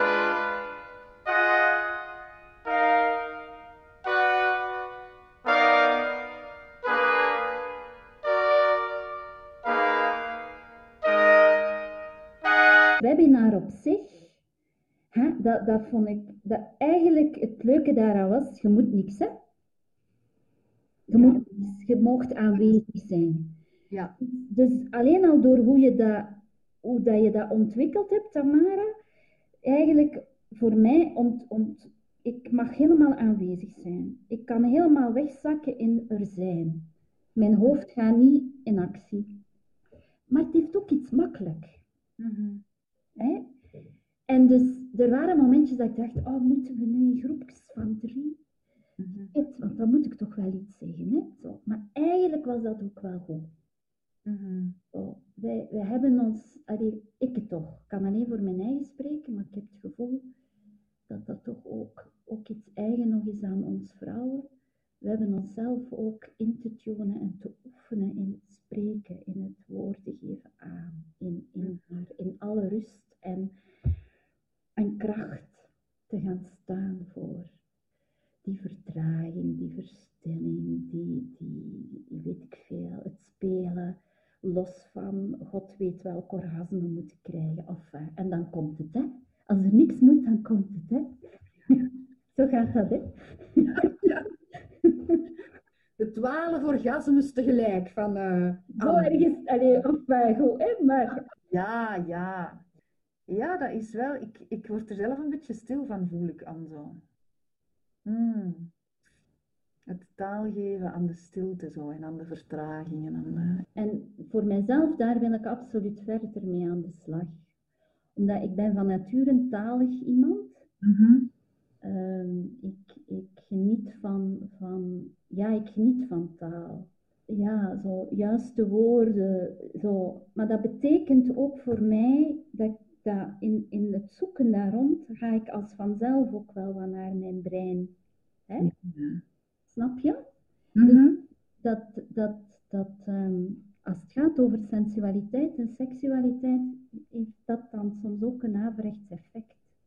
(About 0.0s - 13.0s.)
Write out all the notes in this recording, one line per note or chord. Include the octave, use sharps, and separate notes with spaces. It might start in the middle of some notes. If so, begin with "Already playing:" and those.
Already playing: G#3 D4 F4 B4
F4 G#4 D#5 F#5
D#4 A#4 F5
F#4 B4 D5 F#5
B3 D#4 A#4 D5 F5
A#3 D4 G#4 B4
F#4 A#4 D5
A#3 D#4 G#4 B4 F5
G#3 D#4 A#4 D#5
D#4 G#4 D#5 F#5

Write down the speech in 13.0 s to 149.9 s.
webinar op zich, hè, dat, dat vond ik, dat eigenlijk het leuke daaraan was, je moet niks, hè. Je, moet niks, je mocht aanwezig zijn. Ja. Dus alleen al door hoe je dat, hoe dat, je dat ontwikkeld hebt, Tamara, eigenlijk voor mij, ont, ont, ik mag helemaal aanwezig zijn. Ik kan helemaal wegzakken in er zijn. Mijn hoofd gaat niet in actie. Maar het heeft ook iets makkelijk. Mhm. Hè? En dus er waren momentjes dat ik dacht, oh, moeten we nu in groepjes van drie? Mhm. Het, want dan moet ik toch wel iets zeggen. Hè? Zo. Maar eigenlijk was dat ook wel goed. Mhm. Zo. Wij, wij hebben ons, allee, ik het toch, ik kan alleen voor mijn eigen spreken, maar ik heb het gevoel dat dat toch ook, ook iets eigen nog is aan ons vrouwen. We hebben onszelf ook in te tunen en te oefenen in het spreken, in het woorden geven aan, in, in, haar, in alle rust en, en kracht te gaan staan voor die vertraging, die verstilling, die, die, die weet ik veel, het spelen, los van God weet welk orgasme moeten krijgen. Of, eh, en dan komt het, hè. Als er niks moet, dan komt het, hè. Zo gaat dat, hè. Ja. De twaalf orgasmes tegelijk van... Uh, Zo ergens, allee, of uh, goed, hè, maar... Ja, ja. Ja, dat is wel... Ik, ik word er zelf een beetje stil van, voel ik aan zo. Hmm. Het taal geven aan de stilte zo en aan de vertragingen. En, de... en voor mijzelf, daar wil ik absoluut verder mee aan de slag. Omdat ik ben van nature talig iemand. Mm ik, ik geniet van, van... Ja, ik geniet van taal. Ja, zo juiste woorden. Zo. Maar dat betekent ook voor mij dat, dat in, in het zoeken daar rond ga ik als vanzelf ook wel wat naar mijn brein. Hè? Ja. Snap je? Mhm. dat, dat, dat ehm, als het gaat over sensualiteit en seksualiteit, heeft dat dan soms ook een averechts effect.